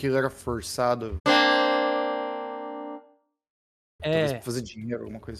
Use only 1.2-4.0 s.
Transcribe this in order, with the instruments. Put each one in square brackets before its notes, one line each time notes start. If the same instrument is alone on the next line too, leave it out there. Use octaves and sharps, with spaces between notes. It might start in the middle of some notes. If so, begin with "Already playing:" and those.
[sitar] A#3 C4 D4